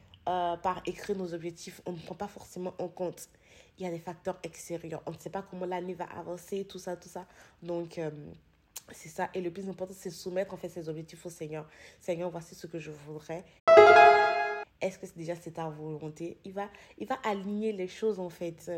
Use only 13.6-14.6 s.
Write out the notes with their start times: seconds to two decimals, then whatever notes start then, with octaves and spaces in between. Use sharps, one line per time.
13.68 E5
13.77 G#4
13.87 F5
13.96 G#5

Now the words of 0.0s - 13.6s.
euh, par écrire nos objectifs, on ne prend pas forcément en compte. Il y a des facteurs extérieurs. On ne sait pas comment l'année va avancer, tout ça, tout ça. Donc, euh, c'est ça. Et le plus important, c'est soumettre en fait ses objectifs au Seigneur. Seigneur, voici ce que je voudrais.